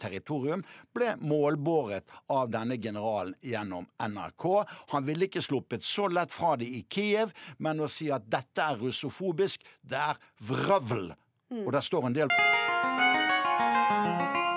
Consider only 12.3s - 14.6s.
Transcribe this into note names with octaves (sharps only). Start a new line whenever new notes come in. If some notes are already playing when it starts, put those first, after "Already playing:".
Already playing: F5
G#4
A#4
F4
C4
G#4 F#5
D#4
C#5
F4 G#5
A#3
C5
G#3
F3
C#4
F4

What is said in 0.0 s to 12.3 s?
territorium, ble målbåret av denne generalen gjennom NRK. Han ville ikke sluppet så lett fra det i Kiev, men å si at dette er russofobisk, det er vrøvl Mm. Og det står en del